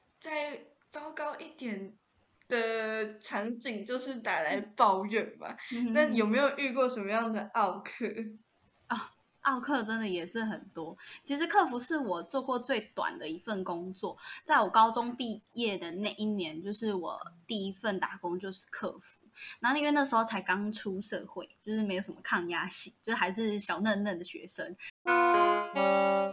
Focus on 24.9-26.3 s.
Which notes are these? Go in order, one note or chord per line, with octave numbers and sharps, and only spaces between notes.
B3 F4
G#3
G3 C#4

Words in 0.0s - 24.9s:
再糟糕一点的场景，就是打来抱怨嘛。那有没有遇过什么样的奥客？奥克真的也是很多。其实客服是我做过最短的一份工作，在我高中毕业的那一年，就是我第一份打工就是客服。然后因为那时候才刚出社会，就是没有什么抗压性，就是还是小嫩嫩的学生。